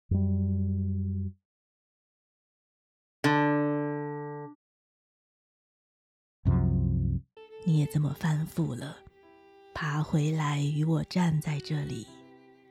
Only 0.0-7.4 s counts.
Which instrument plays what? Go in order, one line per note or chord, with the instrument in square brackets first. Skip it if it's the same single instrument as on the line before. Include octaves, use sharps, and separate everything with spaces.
[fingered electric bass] F#2 G3
[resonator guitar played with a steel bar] D3
[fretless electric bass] C2 F#2 C3 F3